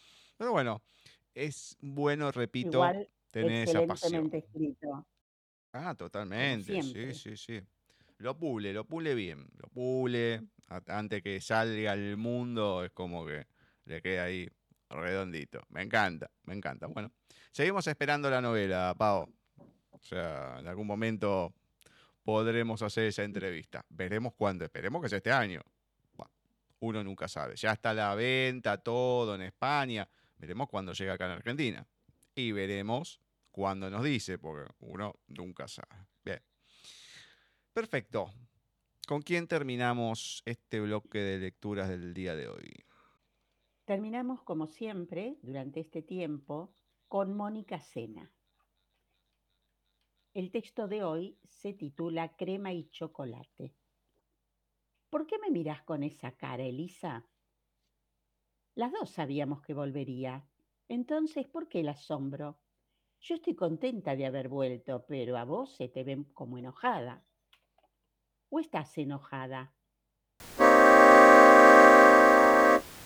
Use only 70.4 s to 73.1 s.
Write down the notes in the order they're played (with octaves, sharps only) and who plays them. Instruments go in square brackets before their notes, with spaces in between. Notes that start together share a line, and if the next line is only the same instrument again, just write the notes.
[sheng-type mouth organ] A#3 C4 D#4 G4 C#5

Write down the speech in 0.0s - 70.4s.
Pero bueno, es bueno, repito, tener esa pasión. escrito. Ah, totalmente. Sí, sí, sí. Lo pule, lo pule bien. Lo pule. Antes que salga al mundo, es como que le queda ahí redondito. Me encanta, me encanta. Bueno, seguimos esperando la novela, Pau. O sea, en algún momento podremos hacer esa entrevista. Veremos cuándo. Esperemos que sea este año. uno nunca sabe. Ya está la venta, todo en España. Veremos cuándo llega acá en Argentina. Y veremos cuando nos dice, porque uno nunca sabe. Bien. Perfecto. ¿Con quién terminamos este bloque de lecturas del día de hoy? Terminamos, como siempre, durante este tiempo, con Mónica Sena. El texto de hoy se titula Crema y chocolate. ¿Por qué me mirás con esa cara, Elisa? Las dos sabíamos que volvería. Entonces, ¿por qué el asombro? Yo estoy contenta de haber vuelto, pero a vos se te ven como enojada. ¿O estás enojada?